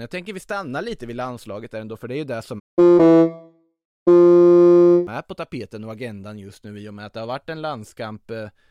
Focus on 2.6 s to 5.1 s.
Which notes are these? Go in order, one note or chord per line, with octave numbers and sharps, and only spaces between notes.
F3
E3
F3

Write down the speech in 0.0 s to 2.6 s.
Jag tänker vi stannar lite vid landslaget där ändå, för det är ju det som